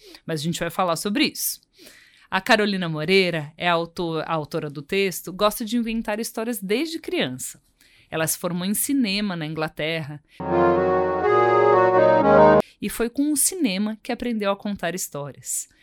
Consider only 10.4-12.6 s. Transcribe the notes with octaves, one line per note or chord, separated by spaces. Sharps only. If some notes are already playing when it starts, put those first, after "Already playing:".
Already playing: F2 D#3 F#3
F4
F#4
A#2 F#3 G#4
F#4
D#4
D#2 D#3 G#3 C#4
D#4